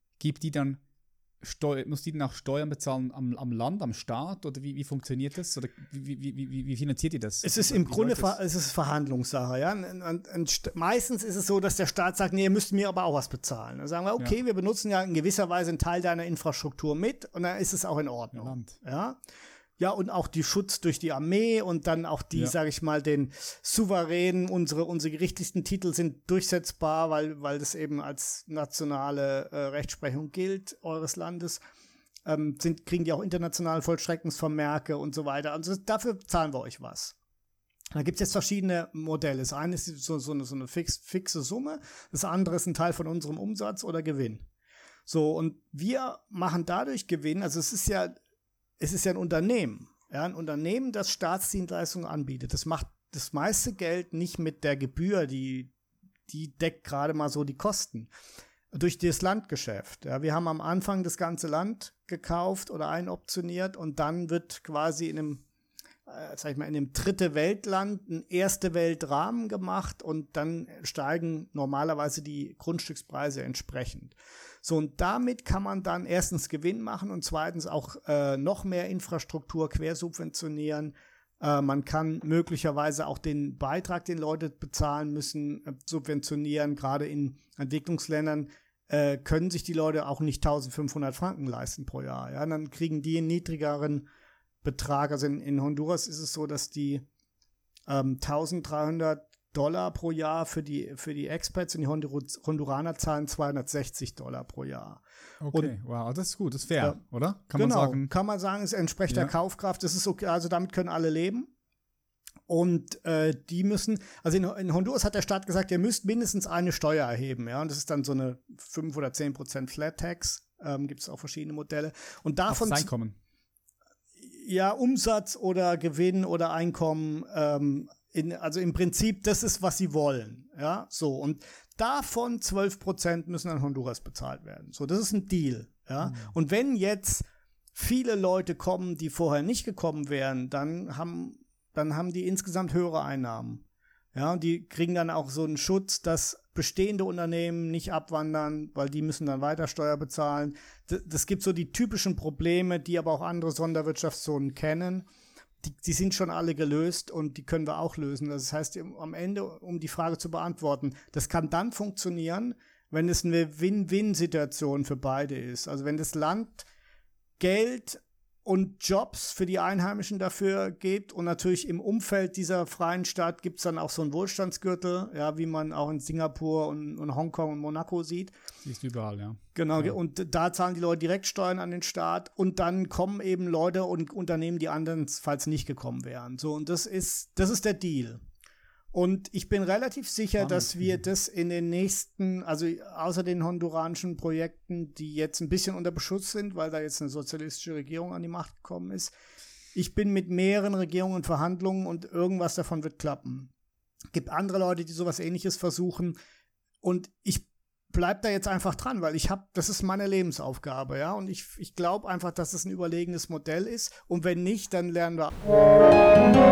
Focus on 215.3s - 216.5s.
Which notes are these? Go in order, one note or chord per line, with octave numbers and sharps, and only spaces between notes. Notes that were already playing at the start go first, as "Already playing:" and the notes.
D3 G#3
D4 F4 D#5
G#3 G#5
G#3 B3
C4 C5 C#5 F#5